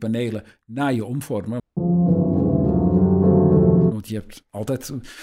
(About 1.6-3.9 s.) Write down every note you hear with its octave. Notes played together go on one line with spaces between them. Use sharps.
F2 C#3 F3
G1 F#2 C#3 E3
D2 C3 E3 G#3 C#4
F#2 D3 F3
F#2 D3 G3
D#2 D3 F#3 A3 C4
F2 C3 D#3 F#3 A3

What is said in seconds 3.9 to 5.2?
Want je hebt altijd